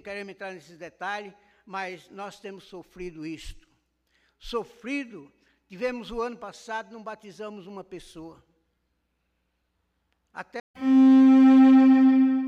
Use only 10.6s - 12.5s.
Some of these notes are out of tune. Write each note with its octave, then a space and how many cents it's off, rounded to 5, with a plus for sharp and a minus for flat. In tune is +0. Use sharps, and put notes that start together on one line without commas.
C4 +15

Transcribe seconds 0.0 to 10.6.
queremos entrar nesses detalhes, mas nós temos sofrido isto sofrido. Tivemos o ano passado, não batizamos uma pessoa. Até